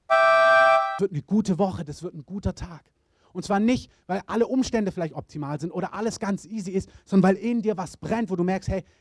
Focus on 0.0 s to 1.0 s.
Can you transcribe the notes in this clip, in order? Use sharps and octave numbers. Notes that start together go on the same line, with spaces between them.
E5 G5 D6